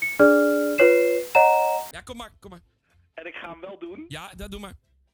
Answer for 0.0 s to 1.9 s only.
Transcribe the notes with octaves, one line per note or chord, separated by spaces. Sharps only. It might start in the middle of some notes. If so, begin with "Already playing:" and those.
C#7
D4 G#4 D5 F6
F4 B4 C#5 C7 E7
C#5 D#5 F#5 A#5 E7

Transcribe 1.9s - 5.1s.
Ja, kom maar, kom maar. En ik ga hem wel doen. Ja, dat doe maar.